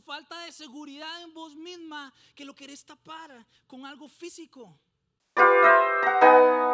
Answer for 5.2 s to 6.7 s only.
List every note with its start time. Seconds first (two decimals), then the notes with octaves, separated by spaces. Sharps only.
5.37 F4 G4 B4 D5
5.63 C5 D#5 E5
6.03 F#5 A#5
6.21 B3 D#4 F#5 G#5